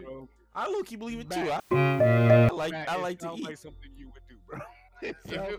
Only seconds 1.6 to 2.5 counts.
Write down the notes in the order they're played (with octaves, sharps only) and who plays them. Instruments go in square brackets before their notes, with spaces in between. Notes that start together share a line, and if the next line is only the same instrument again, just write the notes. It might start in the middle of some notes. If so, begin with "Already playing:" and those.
[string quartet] C#3 [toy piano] F#4
[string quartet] A#2 [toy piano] D#5
[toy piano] D#5